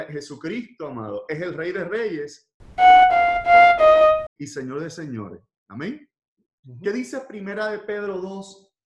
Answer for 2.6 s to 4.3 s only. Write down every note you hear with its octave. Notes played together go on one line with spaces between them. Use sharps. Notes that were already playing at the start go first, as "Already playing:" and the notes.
F#5
F5
F5
D#5